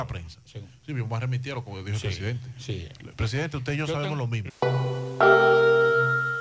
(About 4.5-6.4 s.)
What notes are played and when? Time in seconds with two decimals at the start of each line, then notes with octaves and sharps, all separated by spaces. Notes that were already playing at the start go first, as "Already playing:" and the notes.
4.62 C3 B4
5.20 A3 G4 A#4 E6 F6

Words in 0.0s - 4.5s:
la prensa. Según- Sí, vamos a remitirlo como dijo Sí, el presidente. Sí. Presidente, usted y yo, Yo sabemos lo mismo.